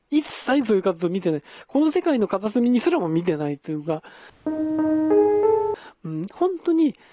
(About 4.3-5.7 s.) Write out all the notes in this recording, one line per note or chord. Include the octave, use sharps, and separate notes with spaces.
D#4
D#4
G#4
A4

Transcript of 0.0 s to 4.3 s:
一切そういう活動見てない。この世界の片隅にすらも見てないというか、